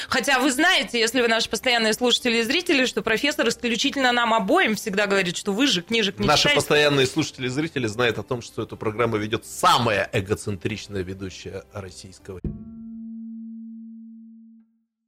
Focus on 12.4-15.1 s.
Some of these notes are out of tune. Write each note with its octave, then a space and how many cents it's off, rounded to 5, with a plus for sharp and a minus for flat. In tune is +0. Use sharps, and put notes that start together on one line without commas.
A3 +45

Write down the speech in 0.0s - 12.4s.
Хотя вы знаете, если вы наши постоянные слушатели и зрители, что профессор исключительно нам обоим всегда говорит, что вы же книжек не Наши читаете. постоянные слушатели и зрители знают о том, что эту программу ведет самая эгоцентричная ведущая российского